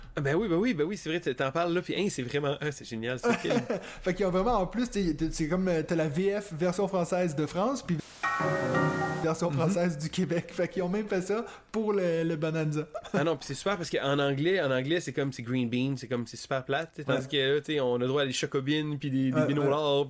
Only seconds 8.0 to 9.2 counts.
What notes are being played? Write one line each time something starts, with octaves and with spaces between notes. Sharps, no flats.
C#6 D#6 E6 F#6 A#6 D7
G#1 C#3 C#4 F#4
B1 E2 C5
F#2 D#3 D6 F6 A#6
G5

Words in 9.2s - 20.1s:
version française du Québec. Fait qu'ils ont même fait ça pour le, le Bonanza. ah non, puis c'est super parce qu'en anglais, en anglais, c'est comme c'est green bean, c'est comme c'est super plate, tu sais, tandis Ouais. que là, tu sais, on a droit à des chocobines puis des, des Ouais, binolars,